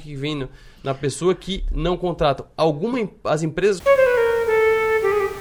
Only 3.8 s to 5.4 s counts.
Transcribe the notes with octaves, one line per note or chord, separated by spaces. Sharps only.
C#5
C5
B4
A#4
A4
G4
G#4
G4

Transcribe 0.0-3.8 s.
que, que vem no- na pessoa que não contrata? Alguma, as empresas